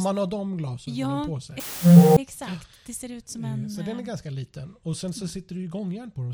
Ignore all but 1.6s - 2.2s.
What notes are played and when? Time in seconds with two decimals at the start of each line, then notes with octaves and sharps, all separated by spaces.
1.84 F3
1.96 D#3